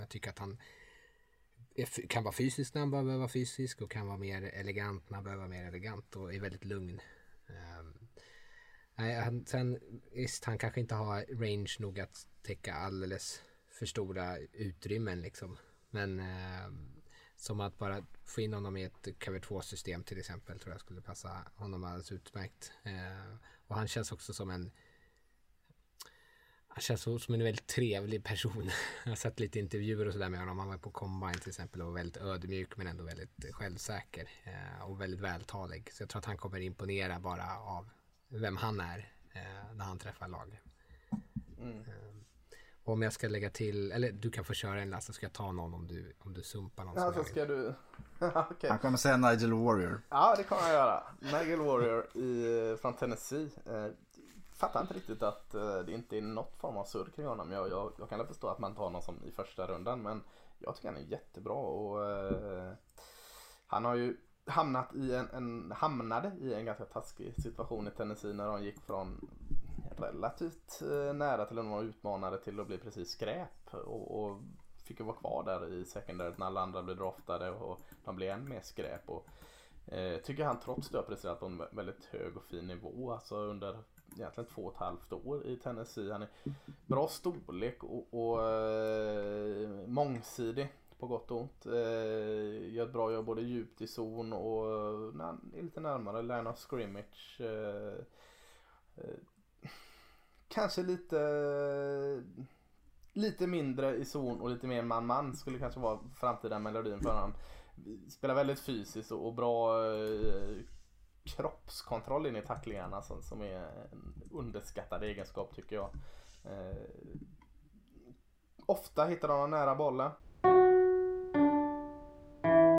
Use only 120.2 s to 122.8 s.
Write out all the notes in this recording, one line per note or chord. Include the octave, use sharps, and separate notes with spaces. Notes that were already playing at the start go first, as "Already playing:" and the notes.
F#4
D4
E3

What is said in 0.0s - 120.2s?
Jag tycker att han kan vara fysisk när han behöver vara fysisk och kan vara mer elegant när han behöver vara mer elegant och är väldigt lugn. Um, nej, han, sen visst, han kanske inte har range nog att täcka alldeles för stora utrymmen liksom. Men um, som att bara få in honom i ett cover 2 system till exempel tror jag skulle passa honom alldeles utmärkt. Uh, och han känns också som en han känns som en väldigt trevlig person. Jag har sett lite intervjuer och sådär med honom. Han var på Combine till exempel och var väldigt ödmjuk men ändå väldigt självsäker. Eh, och väldigt vältalig. Så jag tror att han kommer imponera bara av vem han är eh, när han träffar lag. Eh, och om jag ska lägga till, eller du kan få köra en last så ska jag ta någon om du, om du sumpar någon. Ja, så ska du... Okej. Han kommer säga Nigel Warrior. Ja, det kommer jag göra. Nigel Warrior i, från Tennessee. Fattar inte riktigt att eh, det inte är något form av surr kring honom. Jag, jag, jag kan väl förstå att man tar någon som i första rundan, men jag tycker han är jättebra och eh, han har ju hamnat i en, en, hamnade i en ganska taskig situation i Tennessee när de gick från relativt eh, nära till att vara utmanare till att bli precis skräp och, och fick ju vara kvar där i secondaryt när alla andra blev draftade och de blev än mer skräp. Och, eh, tycker han trots det har presterat på en väldigt hög och fin nivå. Alltså under egentligen två och ett halvt år i Tennessee. Han är bra storlek och, och eh, mångsidig på gott och ont. Eh, gör ett bra jobb både djupt i zon och eh, när, är lite närmare line of scrimmage. Eh, eh, kanske lite lite mindre i zon och lite mer man-man skulle kanske vara framtida melodin för honom. Spelar väldigt fysiskt och bra eh, kroppskontroll in i tacklingarna som, som är en underskattad egenskap tycker jag. Eh, ofta hittar han nära bollen.